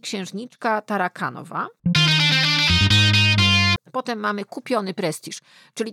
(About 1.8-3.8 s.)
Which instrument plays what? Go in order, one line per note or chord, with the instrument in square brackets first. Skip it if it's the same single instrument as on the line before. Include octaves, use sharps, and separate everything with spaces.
[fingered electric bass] F3
[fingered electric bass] D#3 [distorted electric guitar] F4
[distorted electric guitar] D#4
D4
C4
D4
D4
[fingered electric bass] F2 [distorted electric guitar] D#4
[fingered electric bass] G2
[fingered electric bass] G#2 [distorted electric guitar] D#4
[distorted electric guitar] D#4
[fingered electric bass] G2 [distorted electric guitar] F4